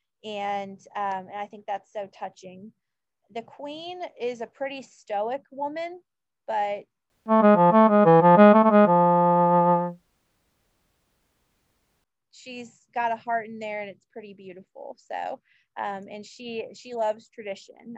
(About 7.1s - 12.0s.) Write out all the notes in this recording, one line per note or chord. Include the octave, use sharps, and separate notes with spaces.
A3
G#3
F3
A3
G#3
E3
F3
G#3
A3
A3
G#3
F3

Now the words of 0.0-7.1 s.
and um, and I think that's so touching. The queen is a pretty stoic woman, but